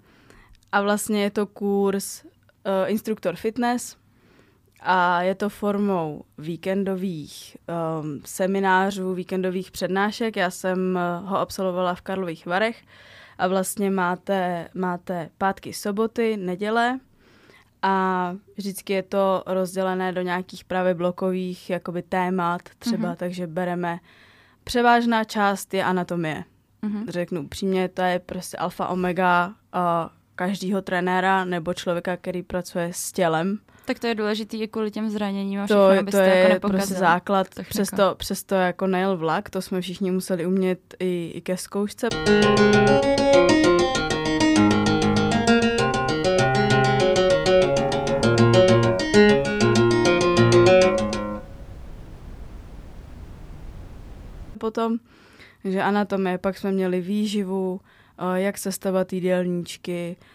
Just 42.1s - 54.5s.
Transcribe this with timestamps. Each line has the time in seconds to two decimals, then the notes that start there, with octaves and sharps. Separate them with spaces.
42.11 D#3
42.26 G#3
42.42 C3
42.57 G#3
42.73 C3
42.87 C#4
43.02 C#4
43.18 C#4
43.33 F3
43.49 D#4
43.64 F3
43.79 C4
43.95 D#3
44.10 D#3
44.25 D#4
44.40 D#4
44.56 G#2
44.71 D#3
44.86 D#3
45.02 G#2
45.16 D#3
45.32 A#3
45.47 A#3
45.62 A#3
45.78 C3
45.94 C3
46.09 D#3
46.24 F#3
46.38 C3
46.55 G#3
46.70 C3
46.84 G#3
47.00 F#3
47.16 F#3
47.30 D#3
47.46 F#3
47.62 C#3
47.77 D#2
47.92 C#3
48.07 D#2
48.23 A#2
48.38 A#2
48.54 F#3
48.68 A#2
48.83 F#2
48.99 D#4
49.14 G#3
49.29 C#3
49.45 G#3
49.60 A#2
49.75 A#2
49.91 D#4
50.05 F3
50.21 F3
50.37 A#2
50.52 F3
50.66 F#3
50.81 G#2
50.98 G#2
51.13 G#2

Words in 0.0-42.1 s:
a vlastně je to kurz uh, instruktor fitness a je to formou víkendových um, seminářů, víkendových přednášek. Já jsem uh, ho absolvovala v Karlových Varech a vlastně máte, máte pátky, soboty, neděle a vždycky je to rozdělené do nějakých právě blokových jakoby témat třeba, mm-hmm. takže bereme převážná část je anatomie. Mm-hmm. Řeknu upřímně, to je prostě alfa omega uh, každého trenéra nebo člověka, který pracuje s tělem. Tak to je důležité i kvůli těm zraněním a všechno, to, to je jako prostě základ, přesto, přesto jako nejel vlak, to jsme všichni museli umět i, i ke zkoušce